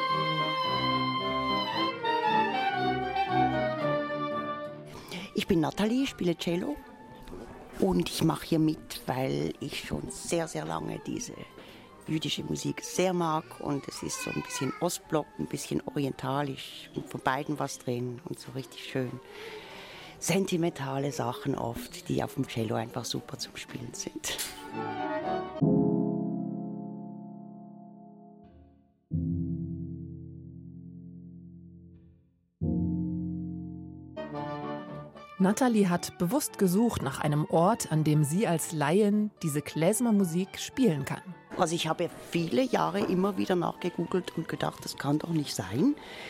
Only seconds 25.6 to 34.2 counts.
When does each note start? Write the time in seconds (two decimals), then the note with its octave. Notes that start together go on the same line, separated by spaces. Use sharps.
25.61 C#3 F3 G#3 C4 E4
29.11 F2 C3 E3
32.61 F2 C3 F3 A#3 D#4